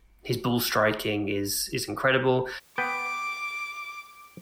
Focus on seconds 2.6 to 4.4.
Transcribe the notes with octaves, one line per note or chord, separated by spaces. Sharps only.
B3 B4 G5 D6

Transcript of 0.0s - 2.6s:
His ball striking is is incredible.